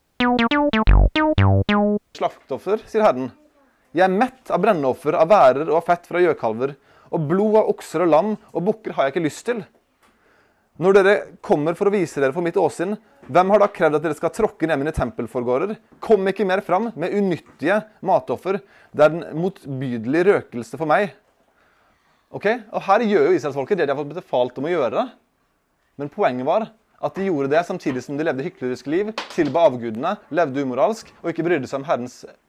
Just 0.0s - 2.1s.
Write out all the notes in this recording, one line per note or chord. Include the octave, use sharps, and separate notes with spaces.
B3
A#3
D4
A3
G1
D#4
G2
G#3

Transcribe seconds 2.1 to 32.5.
slaktoffer, sier Herren. Jeg er mett av brenneoffer, av værer og av fett fra gjøkalver. Og blod av okser og lam og bukker har jeg ikke lyst til. Når dere kommer for å vise dere for mitt åsyn, hvem har da krevd at dere skal tråkke ned mine tempelforgårder? Kom ikke mer fram med unyttige matoffer. Det er den motbydelige røkelse for meg. Ok? Og Her gjør jo israelsfolket det de har fått befalt om å gjøre. Men poenget var at de gjorde det samtidig som de levde hyklerisk liv, tilba avgudene, levde umoralsk og ikke brydde seg om Herrens